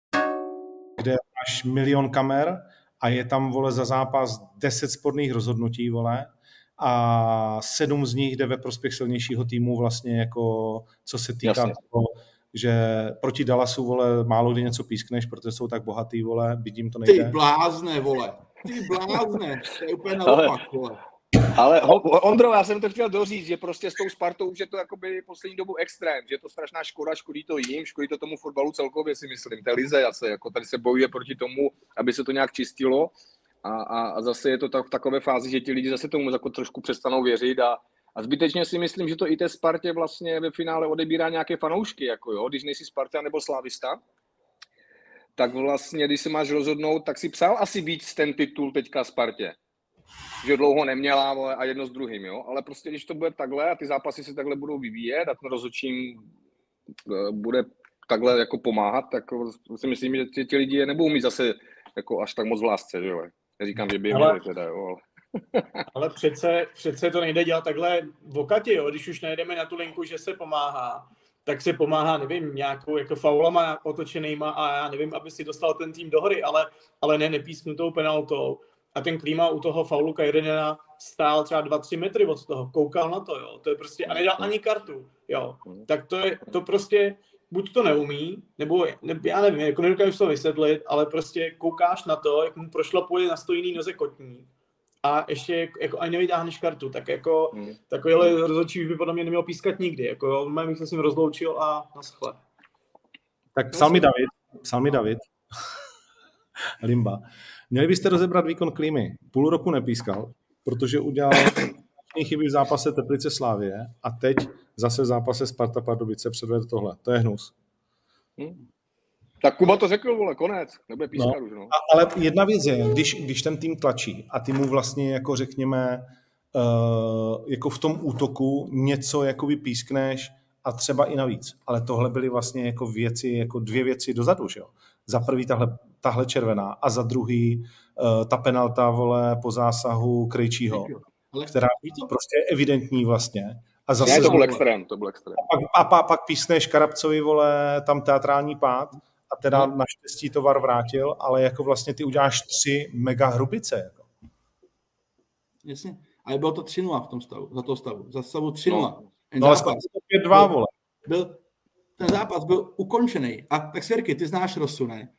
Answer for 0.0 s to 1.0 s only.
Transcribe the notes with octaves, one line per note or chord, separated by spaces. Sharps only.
D4 D#4 F#4 C#5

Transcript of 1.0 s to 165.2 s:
kde máš milion kamer a je tam, vole, za zápas deset sporných rozhodnutí, vole, a sedm z nich jde ve prospěch silnějšího týmu vlastně jako, co se týká Jasně. toho, že proti Dallasu, vole, málo kdy něco pískneš, protože jsou tak bohatý, vole, vidím to nejde. Ty blázne, vole, ty blázne, to je úplně naopak, vole. Ale Ondro, já jsem to chtěl doříct, že prostě s tou Spartou už je to jakoby poslední dobu extrém, že je to strašná škoda, škodí to jim, škodí to tomu fotbalu celkově si myslím, té lize, se, jako tady se bojuje proti tomu, aby se to nějak čistilo a, a, a zase je to tak, v takové fázi, že ti lidi zase tomu jako trošku přestanou věřit a, a zbytečně si myslím, že to i té Spartě vlastně ve finále odebírá nějaké fanoušky, jako jo, když nejsi Sparta nebo Slavista, tak vlastně, když se máš rozhodnout, tak si psal asi víc ten titul teďka Spartě. Že dlouho neměla a jedno s druhým, jo. Ale prostě, když to bude takhle a ty zápasy se takhle budou vyvíjet a ten rozhodčím e, bude takhle jako pomáhat, tak si myslím, že ti, ti lidi je nebudou mít zase jako až tak moc v lásce, že jo. Neříkám, že by je měli teda, jo, ale... ale přece, přece to nejde dělat takhle v okatě, jo, když už najdeme na tu linku, že se pomáhá, tak se pomáhá, nevím, nějakou jako faulama otočenýma a já nevím, aby si dostal ten tým do hry, ale, ale ne nepísknutou penaltou. A ten klíma u toho faulu Kajrenena stál třeba 2-3 metry od toho, koukal na to, jo. To je prostě, a nedal ani kartu, jo. Tak to je, to prostě, buď to neumí, nebo, ne, já nevím, jako nedokážu to vysvětlit, ale prostě koukáš na to, jak mu prošlo půjde na stojný noze kotník a ještě jako ani nevytáhneš kartu, tak jako hmm. takovýhle rozhodčí by podle mě neměl pískat nikdy, jako jo, bych se s ním rozloučil a naschle. Tak psal mi David, psal mi David, Limba. Měli byste rozebrat výkon Klímy. Půl roku nepískal, protože udělal chyby v zápase Teplice Slávě a teď zase v zápase Sparta Pardubice předvedl tohle. To je hnus. Hmm. Tak Kuba to řekl, vole, konec, nebude pískat no, už, no. Ale jedna věc je, když, když ten tým tlačí a ty mu vlastně, jako řekněme, uh, jako v tom útoku něco jako pískneš a třeba i navíc. Ale tohle byly vlastně jako věci, jako dvě věci dozadu, že jo. Za prvý tahle, tahle červená a za druhý uh, ta penalta, vole, po zásahu Krejčího, která je prostě evidentní vlastně. A zase ne, to byl extrém, to byl extrém. A pak, a pak, pak písneš Karabcovi, vole, tam teatrální pád a teda no. naštěstí to VAR vrátil, ale jako vlastně ty uděláš tři mega hrubice. Jako. Jasně. Ale bylo to 3-0 v tom stavu, za to stavu. Za stavu 3-0. No, no ale zápas, to 5-2, vole. Byl, ten zápas byl ukončený. A tak Svěrky, ty znáš Rosu, ne?